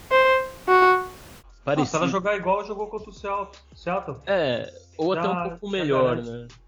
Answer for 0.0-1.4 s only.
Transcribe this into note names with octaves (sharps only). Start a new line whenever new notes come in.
C5
F#4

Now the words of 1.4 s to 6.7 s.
Parecido. Ah, se ela jogar igual jogou contra o Seattle. É, ou até um pouco melhor, né?